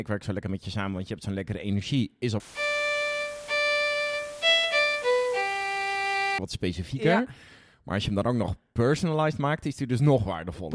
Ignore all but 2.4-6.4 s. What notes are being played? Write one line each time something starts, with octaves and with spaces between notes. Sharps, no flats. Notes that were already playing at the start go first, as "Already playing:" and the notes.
D5
D5
E5
D5
B4
G4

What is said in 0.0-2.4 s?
Ik werk zo lekker met je samen, want je hebt zo'n lekkere energie, is al